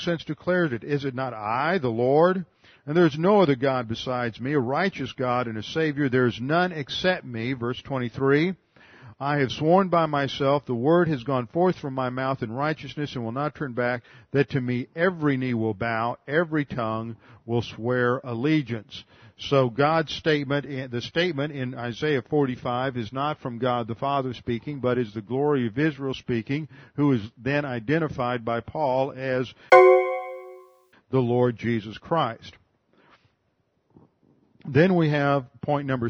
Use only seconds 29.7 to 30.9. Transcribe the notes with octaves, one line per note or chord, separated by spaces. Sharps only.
F#4 C5 C6 C#6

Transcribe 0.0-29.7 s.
since declared it. Is it not I, the Lord? And there is no other God besides me, a righteous God and a Savior. There is none except me. Verse 23. I have sworn by myself, the word has gone forth from my mouth in righteousness and will not turn back, that to me every knee will bow, every tongue will swear allegiance. So God's statement, the statement in Isaiah 45 is not from God the Father speaking, but is the glory of Israel speaking, who is then identified by Paul as